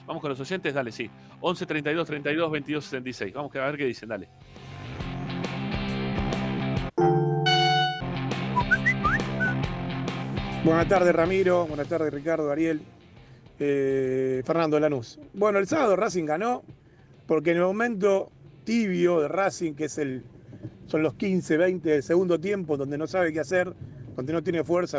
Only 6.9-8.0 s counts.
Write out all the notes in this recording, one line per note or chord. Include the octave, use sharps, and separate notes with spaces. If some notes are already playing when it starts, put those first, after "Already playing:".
D3 E3 F4 A4 G5
F#5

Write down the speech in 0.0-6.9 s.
vamos con los oyentes, dale, sí. 11 32 32 22 66. Vamos a ver qué dicen, dale.